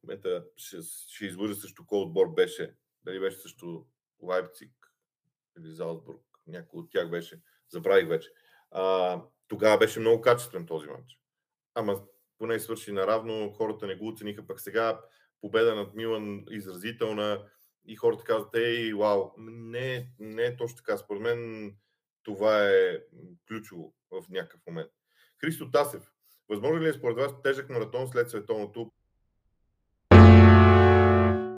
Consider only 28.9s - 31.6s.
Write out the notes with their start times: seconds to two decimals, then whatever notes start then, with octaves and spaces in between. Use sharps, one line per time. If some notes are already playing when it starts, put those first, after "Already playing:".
30.11 F#2 A#2 A3 F#4